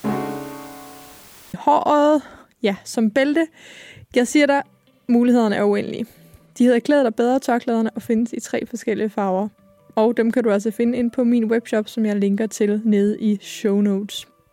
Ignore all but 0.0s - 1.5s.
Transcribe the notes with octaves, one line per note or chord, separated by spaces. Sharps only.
C#3 G#3 A3 D4 D#4 F#4